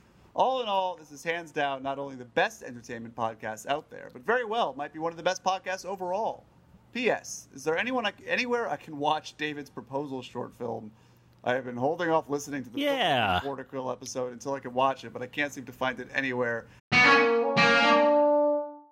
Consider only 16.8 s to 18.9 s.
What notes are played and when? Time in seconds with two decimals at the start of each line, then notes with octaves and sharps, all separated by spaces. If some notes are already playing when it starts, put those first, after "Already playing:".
16.93 B3
17.04 A#3 C#4
17.44 C#4
17.57 A#3
17.83 D4